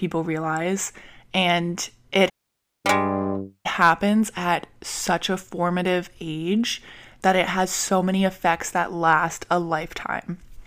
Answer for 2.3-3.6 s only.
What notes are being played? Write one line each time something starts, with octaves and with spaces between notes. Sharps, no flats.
G2 G3 G#3